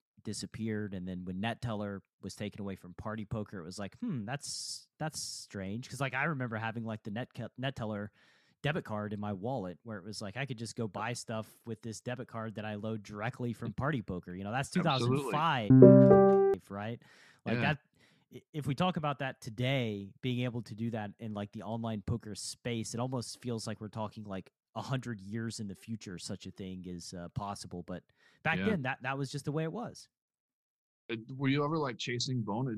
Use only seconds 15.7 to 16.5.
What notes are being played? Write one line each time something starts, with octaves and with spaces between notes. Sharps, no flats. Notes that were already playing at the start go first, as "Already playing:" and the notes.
Already playing: C3
G3
G4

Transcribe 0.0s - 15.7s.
disappeared and then when Neteller was taken away from party poker it was like hmm that's that's strange because like i remember having like the net Neteller debit card in my wallet where it was like i could just go buy stuff with this debit card that i load directly from party poker you know that's 2005